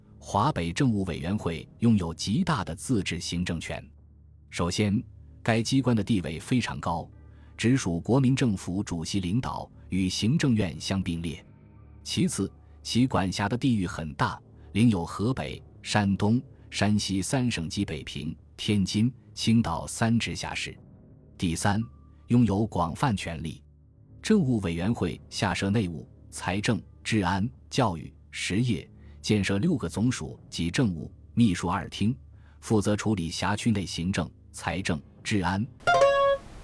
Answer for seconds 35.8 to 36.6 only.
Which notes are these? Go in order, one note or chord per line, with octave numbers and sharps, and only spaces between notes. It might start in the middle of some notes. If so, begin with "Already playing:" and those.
F5
C5
C#5